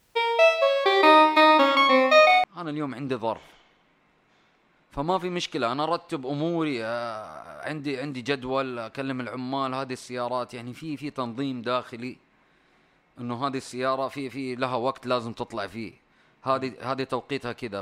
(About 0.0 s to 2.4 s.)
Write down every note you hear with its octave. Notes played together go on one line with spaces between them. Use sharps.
A#4
E5
C#5
G4
D#4
D#4
C#4
C#6
C4
D#5
F#5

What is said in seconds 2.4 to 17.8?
أنا اليوم عندي ظرف. فما في مشكلة. أنا أرتب أموري آه، عندي عندي جدول أكلم العمال هذه السيارات. يعني في في تنظيم داخلي. إنه هذه السيارة في في لها وقت لازم تطلع فيه. هذه هذه توقيتها كذا.